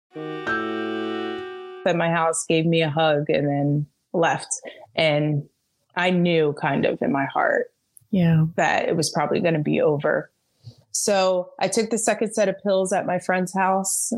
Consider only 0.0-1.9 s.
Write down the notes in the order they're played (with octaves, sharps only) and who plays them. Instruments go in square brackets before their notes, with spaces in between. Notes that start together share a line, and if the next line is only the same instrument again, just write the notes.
[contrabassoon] D#3 [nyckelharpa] F#4 G4
[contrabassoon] A2 [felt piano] E6 G6